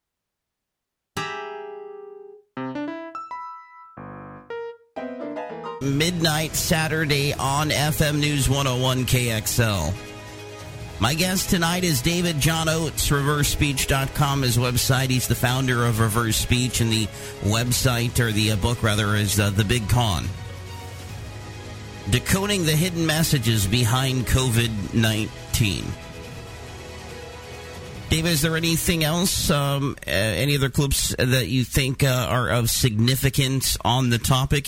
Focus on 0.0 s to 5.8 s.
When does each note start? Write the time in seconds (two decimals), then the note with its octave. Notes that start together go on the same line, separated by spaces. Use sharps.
1.17 G4 G#4 E5 A#5 B5
2.57 C3
2.75 D4
2.88 E4
3.15 E6
3.31 B5
3.97 G1
4.50 A#4
4.96 B3 C4 D#5 E5 G5
5.20 D3 A#3 D4 E4
5.36 B4 D#5 F5 G#5 A5
5.49 E3 A3 A#3
5.64 A#4 A#5 C6 D#6